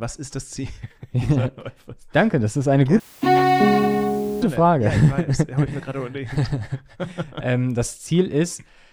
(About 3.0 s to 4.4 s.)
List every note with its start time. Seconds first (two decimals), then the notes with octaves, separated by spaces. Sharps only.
3.23 C#3 F#4
3.60 G#3